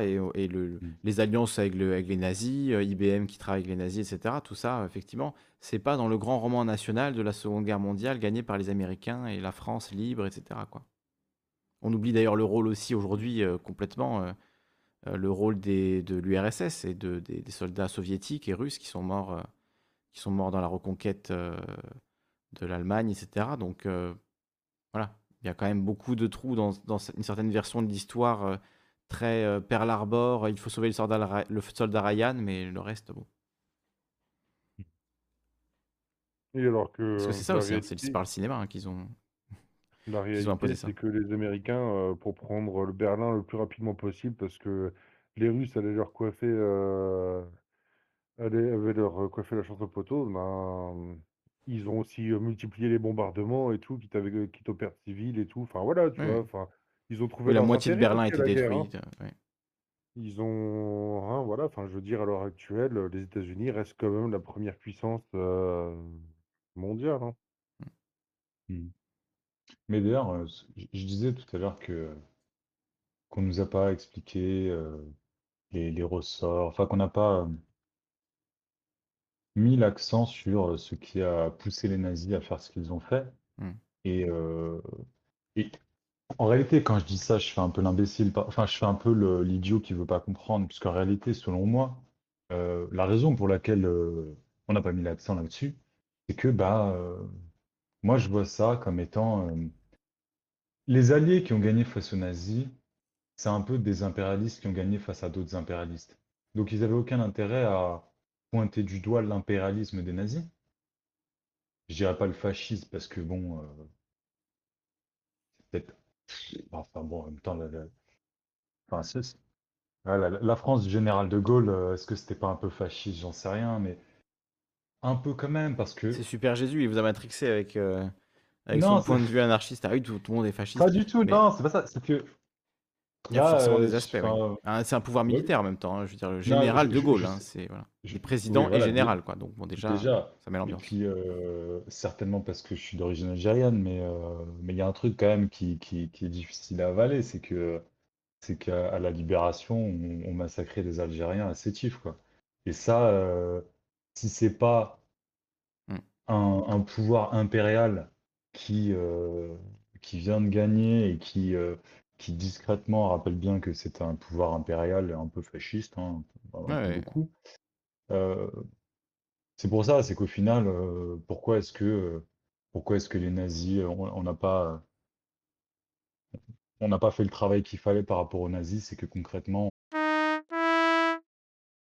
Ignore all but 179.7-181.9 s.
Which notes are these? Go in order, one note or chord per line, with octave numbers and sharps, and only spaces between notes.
D#4
E4